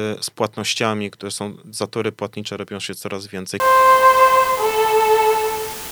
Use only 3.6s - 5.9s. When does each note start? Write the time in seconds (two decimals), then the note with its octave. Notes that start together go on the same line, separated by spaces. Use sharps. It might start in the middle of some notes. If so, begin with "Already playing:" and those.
Already playing: C5
4.59 A4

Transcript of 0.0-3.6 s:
z płatnościami, które są, zatory płatnicze robią się coraz więcej.